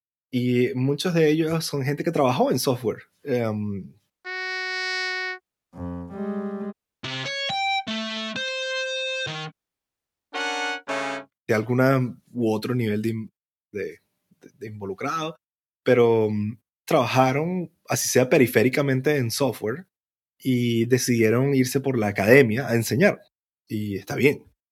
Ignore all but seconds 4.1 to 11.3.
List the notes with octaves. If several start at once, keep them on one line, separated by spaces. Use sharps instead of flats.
F#4
F2
G3 G#3
C3
C#5
G5
A3
C5
D#3
C#4 D4 A#4 F#5
G2 C#3 A3 C#4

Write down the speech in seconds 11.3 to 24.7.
de alguna u otro nivel de, involucrado, pero mm, trabajaron, así sea periféricamente, en software y decidieron irse por la academia a enseñar. Y está bien.